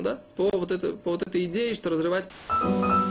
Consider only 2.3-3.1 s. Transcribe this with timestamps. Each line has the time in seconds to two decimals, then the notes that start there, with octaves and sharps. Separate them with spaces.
2.50 E6
2.61 G2 F#3 B3 D#6
2.83 D#6
2.90 E6